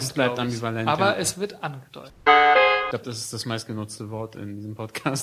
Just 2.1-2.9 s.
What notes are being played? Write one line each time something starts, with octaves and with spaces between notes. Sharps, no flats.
D3 G#4 F#5
G#4 C5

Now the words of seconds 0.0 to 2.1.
Es, es bleibt ich. ambivalent. Aber ja. es wird Ich angedeutet.